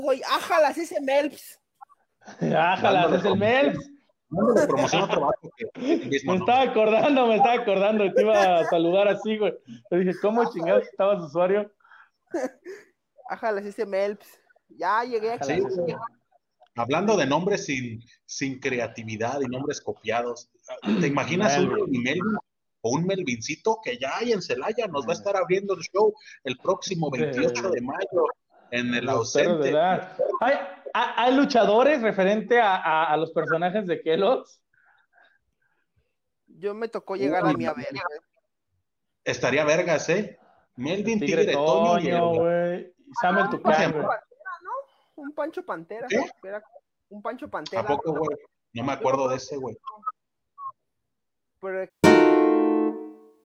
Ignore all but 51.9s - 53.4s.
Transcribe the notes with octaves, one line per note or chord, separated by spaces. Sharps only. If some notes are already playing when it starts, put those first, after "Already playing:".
A3 D#4 F4 F#4 A#4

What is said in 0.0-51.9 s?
soy. ¡Ájalas ese Melps! Ájalas, es el promoción que mismo Me estaba acordando, me estaba acordando y te iba a saludar así, güey. Le dije, ¿cómo chingados estaba su usuario? ¡Ájalas ese Melps! Ya llegué aquí. Sí, güey. Hablando de nombres sin, sin creatividad y nombres copiados, ¿te imaginas un Melvin. O un Melvincito que ya hay en Celaya nos va a estar abriendo el show el próximo 28 de mayo en el ausente? ¿Hay, hay- luchadores referente a, a- a los personajes de Kellogg's? Yo me tocó llegar a mi a ver. Estaría vergas, ¿eh? Melvin Tigre, Tigre, Toño, y Toño, el- güey. Samuel Un Tucán, Pancho güey. Pantera, ¿no? Un Pancho Pantera. Era un Pancho Pantera. ¿A poco, güey? No me acuerdo de ese, güey. Pero